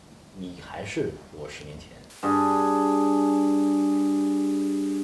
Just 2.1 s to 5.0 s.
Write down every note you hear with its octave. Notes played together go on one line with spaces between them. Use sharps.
G2 G#4